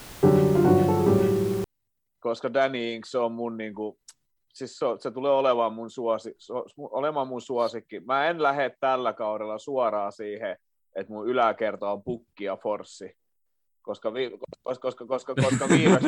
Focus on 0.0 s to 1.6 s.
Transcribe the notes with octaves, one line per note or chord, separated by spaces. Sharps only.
F#2 D3 F#3 G3 G4
F4
G2 D3 F3 F#3 F#4
A4
G#4
A2 F#3 G3 G4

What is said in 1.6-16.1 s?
koska Danny Ings on mun niin kuin, siis se, se tulee olemaan mun, suosi, olemaan mun suosikki. Mä en lähde tällä kaudella suoraan siihen, että mun yläkerta on pukki ja forssi. Koska, koska, koska, koska, koska viimeksi